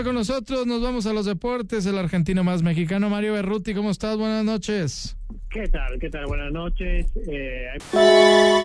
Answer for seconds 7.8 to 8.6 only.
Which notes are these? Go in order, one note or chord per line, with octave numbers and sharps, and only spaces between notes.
G#3 F#4 E5 B5 C#6 A6